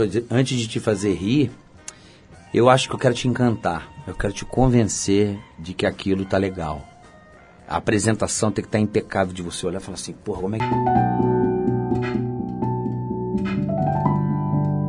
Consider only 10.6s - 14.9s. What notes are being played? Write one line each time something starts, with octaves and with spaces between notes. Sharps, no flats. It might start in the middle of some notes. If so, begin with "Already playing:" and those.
Already playing: B2 A5
B2 A5
F#5
B1 G5
B2
B2
B2
B2
B2
B1
B2 A5
B2
B1
G2
D3
E5
G1 F#5
G5
A5
G1 B5
G2
D3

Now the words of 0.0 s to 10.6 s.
antes de te fazer rir, eu acho que eu quero te encantar. Eu quero te convencer de que aquilo tá legal. A apresentação tem que estar impecável de você olhar e falar assim, porra, como é